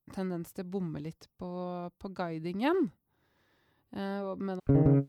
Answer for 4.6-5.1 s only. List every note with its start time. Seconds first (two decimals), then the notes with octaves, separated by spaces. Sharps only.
4.69 C#3
4.75 D#3
4.86 C#3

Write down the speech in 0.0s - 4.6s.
tendens til å bomme litt på, på guidingen. Eh, men